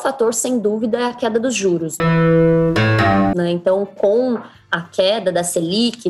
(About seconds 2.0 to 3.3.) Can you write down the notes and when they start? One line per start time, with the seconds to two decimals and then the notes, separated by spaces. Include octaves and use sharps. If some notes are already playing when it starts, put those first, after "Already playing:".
Already playing: E3
2.76 A2
2.99 G2